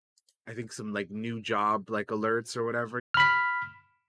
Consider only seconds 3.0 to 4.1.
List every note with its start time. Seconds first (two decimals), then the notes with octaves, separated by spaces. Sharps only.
3.14 F6
3.17 B5
3.20 B6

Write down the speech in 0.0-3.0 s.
I think some like new job like alerts or whatever.